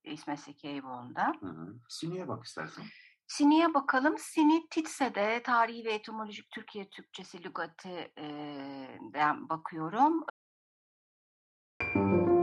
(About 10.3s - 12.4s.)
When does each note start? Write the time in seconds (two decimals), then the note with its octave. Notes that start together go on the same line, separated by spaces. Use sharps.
11.80 D7
11.95 G2
12.12 F3
12.27 F4